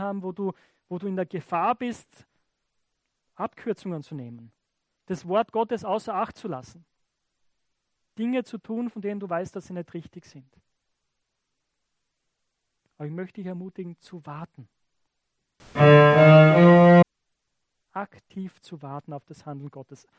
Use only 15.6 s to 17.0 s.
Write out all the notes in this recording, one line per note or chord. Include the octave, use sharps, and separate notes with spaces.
D3
D#3
F3